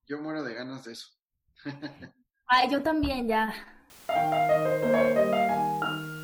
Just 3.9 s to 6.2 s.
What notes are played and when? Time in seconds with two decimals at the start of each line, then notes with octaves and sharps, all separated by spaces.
4.09 F5
4.15 D#3 G5
4.32 F5
4.49 D#3 D#5
4.65 C5
4.82 A#3 C5
4.94 C#5
5.00 C5
5.16 G3 D#5
5.33 F5
5.49 D#3 G#5
5.82 D#3 F6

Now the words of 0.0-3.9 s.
Yo muero de ganas de eso. Ay, yo también ya.